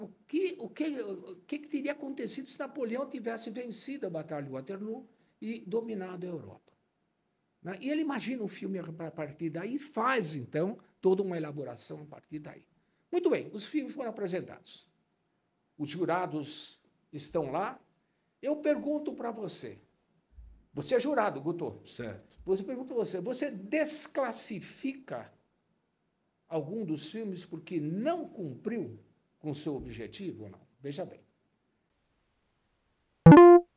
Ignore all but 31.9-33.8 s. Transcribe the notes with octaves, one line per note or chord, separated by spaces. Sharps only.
E3
D4
F4